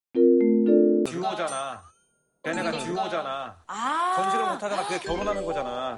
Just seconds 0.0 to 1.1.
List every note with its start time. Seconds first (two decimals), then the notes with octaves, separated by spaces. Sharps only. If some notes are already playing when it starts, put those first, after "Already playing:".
0.15 C4 F4 A#4
0.41 A3
0.66 D4 F4 A4 D5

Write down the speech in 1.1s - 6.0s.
듀오잖아. 걔네가 듀오잖아. 아. 번식을 못하잖아. 그게 결혼하는 거잖아.